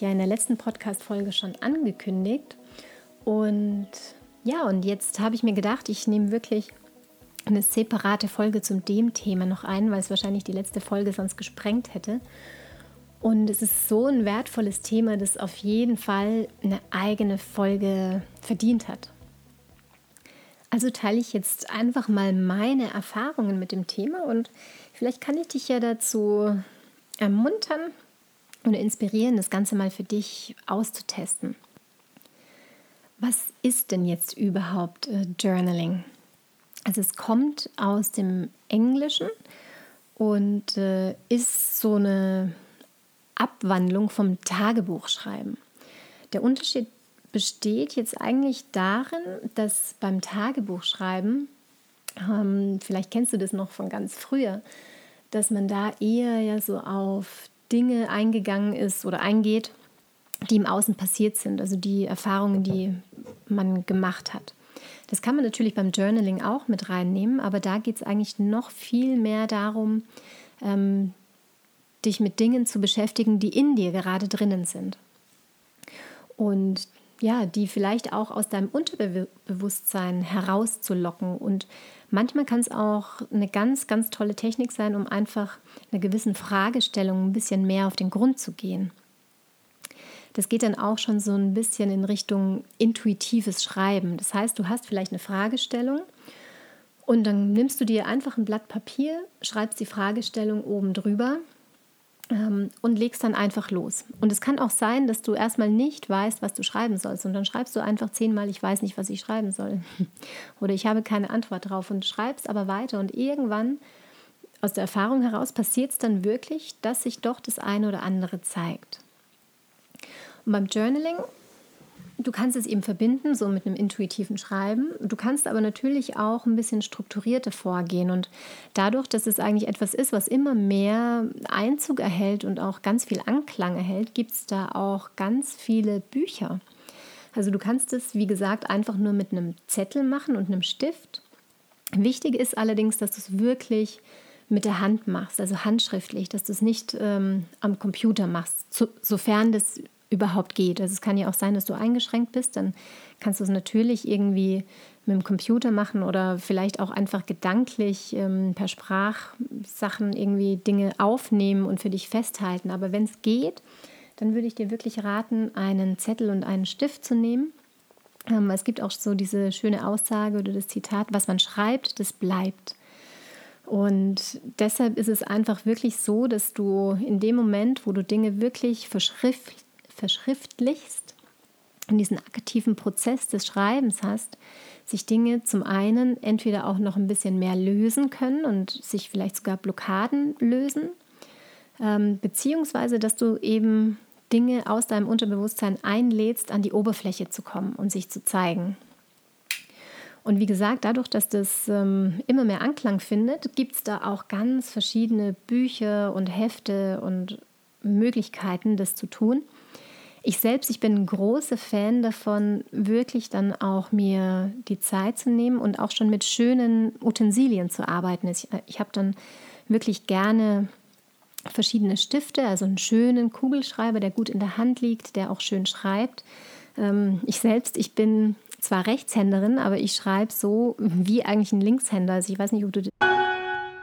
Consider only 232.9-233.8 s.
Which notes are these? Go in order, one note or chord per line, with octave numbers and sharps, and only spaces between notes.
F#4 G#5 F#6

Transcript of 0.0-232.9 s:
ja in der letzten Podcast-Folge schon angekündigt. Und ja, und jetzt habe ich mir gedacht, ich nehme wirklich eine separate Folge zum dem Thema noch ein, weil es wahrscheinlich die letzte Folge sonst gesprengt hätte. Und es ist so ein wertvolles Thema, das auf jeden Fall eine eigene Folge verdient hat. Also teile ich jetzt einfach mal meine Erfahrungen mit dem Thema und vielleicht kann ich dich ja dazu ermuntern und inspirieren, das Ganze mal für dich auszutesten. Was ist denn jetzt überhaupt äh, Journaling? Also es kommt aus dem Englischen und äh, ist so eine Abwandlung vom Tagebuchschreiben. Der Unterschied besteht jetzt eigentlich darin, dass beim Tagebuchschreiben, ähm, vielleicht kennst du das noch von ganz früher, dass man da eher ja so auf Dinge eingegangen ist oder eingeht, die im Außen passiert sind, also die Erfahrungen, die man gemacht hat. Das kann man natürlich beim Journaling auch mit reinnehmen, aber da geht es eigentlich noch viel mehr darum, ähm, dich mit Dingen zu beschäftigen, die in dir gerade drinnen sind. Und ja, die vielleicht auch aus deinem Unterbewusstsein herauszulocken. Und manchmal kann es auch eine ganz, ganz tolle Technik sein, um einfach einer gewissen Fragestellung ein bisschen mehr auf den Grund zu gehen. Das geht dann auch schon so ein bisschen in Richtung intuitives Schreiben. Das heißt, du hast vielleicht eine Fragestellung und dann nimmst du dir einfach ein Blatt Papier, schreibst die Fragestellung oben drüber und legst dann einfach los. Und es kann auch sein, dass du erstmal nicht weißt, was du schreiben sollst. Und dann schreibst du einfach zehnmal, ich weiß nicht, was ich schreiben soll. Oder ich habe keine Antwort drauf und schreibst aber weiter. Und irgendwann, aus der Erfahrung heraus, passiert es dann wirklich, dass sich doch das eine oder andere zeigt. Und beim Journaling Du kannst es eben verbinden, so mit einem intuitiven Schreiben. Du kannst aber natürlich auch ein bisschen strukturierter vorgehen. Und dadurch, dass es eigentlich etwas ist, was immer mehr Einzug erhält und auch ganz viel Anklang erhält, gibt es da auch ganz viele Bücher. Also du kannst es, wie gesagt, einfach nur mit einem Zettel machen und einem Stift. Wichtig ist allerdings, dass du es wirklich mit der Hand machst, also handschriftlich, dass du es nicht ähm, am Computer machst, so, sofern das überhaupt geht. Also es kann ja auch sein, dass du eingeschränkt bist, dann kannst du es natürlich irgendwie mit dem Computer machen oder vielleicht auch einfach gedanklich ähm, per Sprachsachen irgendwie Dinge aufnehmen und für dich festhalten. Aber wenn es geht, dann würde ich dir wirklich raten, einen Zettel und einen Stift zu nehmen. Ähm, es gibt auch so diese schöne Aussage oder das Zitat, was man schreibt, das bleibt. Und deshalb ist es einfach wirklich so, dass du in dem Moment, wo du Dinge wirklich verschriftlichst, verschriftlichst und diesen aktiven Prozess des Schreibens hast, sich Dinge zum einen entweder auch noch ein bisschen mehr lösen können und sich vielleicht sogar Blockaden lösen, ähm, beziehungsweise dass du eben Dinge aus deinem Unterbewusstsein einlädst, an die Oberfläche zu kommen und sich zu zeigen. Und wie gesagt, dadurch, dass das ähm, immer mehr Anklang findet, gibt es da auch ganz verschiedene Bücher und Hefte und Möglichkeiten, das zu tun ich selbst, ich bin ein großer Fan davon, wirklich dann auch mir die Zeit zu nehmen und auch schon mit schönen Utensilien zu arbeiten. Ich, ich habe dann wirklich gerne verschiedene Stifte, also einen schönen Kugelschreiber, der gut in der Hand liegt, der auch schön schreibt. Ähm, ich selbst, ich bin zwar Rechtshänderin, aber ich schreibe so wie eigentlich ein Linkshänder. Also ich weiß nicht, ob du dir